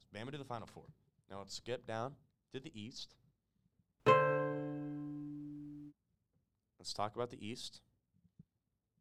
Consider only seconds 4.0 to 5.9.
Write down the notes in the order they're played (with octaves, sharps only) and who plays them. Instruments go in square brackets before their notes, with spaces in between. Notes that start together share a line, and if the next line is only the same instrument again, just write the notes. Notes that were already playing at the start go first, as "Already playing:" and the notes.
[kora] D3 C5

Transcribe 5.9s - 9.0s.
Let's talk about the East.